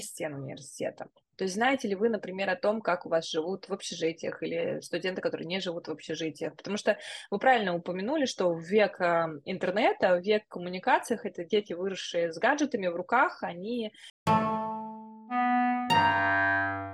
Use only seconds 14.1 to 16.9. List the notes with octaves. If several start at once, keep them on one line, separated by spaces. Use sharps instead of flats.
A3
B3
G2 A#5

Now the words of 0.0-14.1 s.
стен университета? То есть знаете ли вы, например, о том, как у вас живут в общежитиях или студенты, которые не живут в общежитиях? Потому что вы правильно упомянули, что в век э, интернета, в век коммуникациях, это дети, выросшие с гаджетами в руках, они